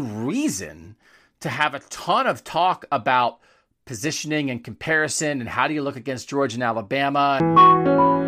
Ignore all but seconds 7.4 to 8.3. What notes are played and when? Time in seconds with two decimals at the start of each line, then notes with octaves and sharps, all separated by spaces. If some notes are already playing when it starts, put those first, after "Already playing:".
Already playing: E3
7.56 F#4 C#6
7.86 C#4
7.98 B5